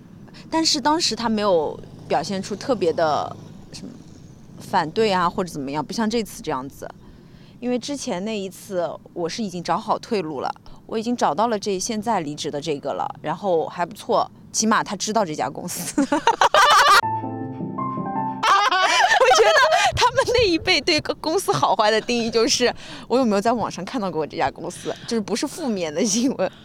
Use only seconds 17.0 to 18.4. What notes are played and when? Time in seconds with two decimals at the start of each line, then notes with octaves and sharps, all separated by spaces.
17.02 A2 A5
17.22 A3 C4 E4
17.41 C3
17.59 E3 G3
17.78 C3 C6
17.97 G3 D4
18.06 G5
18.15 C3 A5